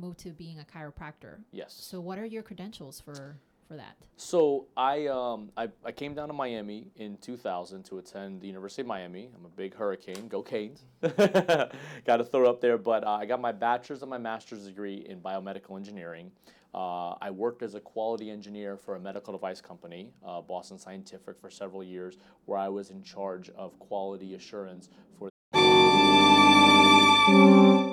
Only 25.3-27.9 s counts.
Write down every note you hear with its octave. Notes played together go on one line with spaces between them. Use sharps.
F#1 D#3 F#4 A5 D6
G#1 G3 D4
G3 C4 C#4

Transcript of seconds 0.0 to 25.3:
moved to being a chiropractor. Yes. So what are your credentials for? For that? So I, um, I, I came down to Miami in 2000 to attend the University of Miami. I'm a big Hurricane. Go Canes! got to throw up there. But uh, I got my bachelor's and my master's degree in biomedical engineering. Uh, I worked as a quality engineer for a medical device company, uh, Boston Scientific, for several years, where I was in charge of quality assurance for